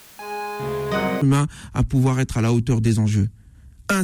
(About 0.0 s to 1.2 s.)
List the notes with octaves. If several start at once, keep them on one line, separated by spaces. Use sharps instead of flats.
G#3 G#5
D2 C#3
A#2 F#3 G3 C4 D#5 F#5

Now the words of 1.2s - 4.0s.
humain à pouvoir être à la hauteur des enjeux. Un